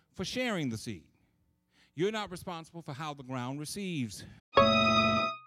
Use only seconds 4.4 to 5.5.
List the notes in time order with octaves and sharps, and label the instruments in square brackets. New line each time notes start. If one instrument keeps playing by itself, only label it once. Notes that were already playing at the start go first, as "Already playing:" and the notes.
[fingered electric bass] F#1 A#2 A3 [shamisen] C#5 [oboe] E5 [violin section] D#6